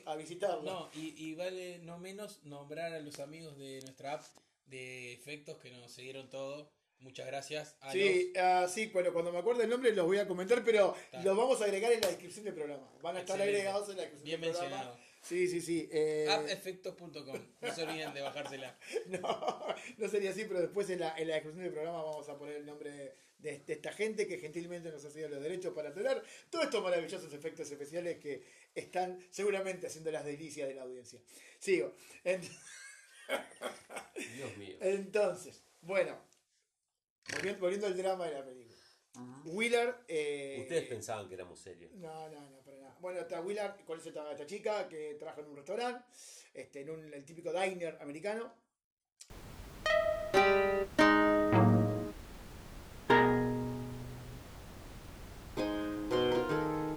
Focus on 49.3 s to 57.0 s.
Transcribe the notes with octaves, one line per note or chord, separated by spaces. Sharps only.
D#5 E5
G3 G#3 G4
G#3 D#4
A2 F#3 A#3
B2 G#4 A#4 A#5
G#3 D#4 C5 G#5
B2 A#4 C5 C6
F4 A#4
D#3 G#4 A4